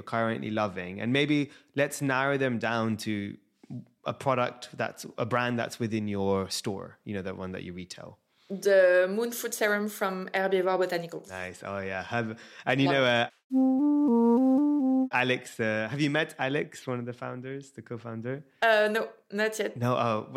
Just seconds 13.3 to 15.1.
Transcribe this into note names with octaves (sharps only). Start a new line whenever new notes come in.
C4
D4
A#3
C4
D4
C4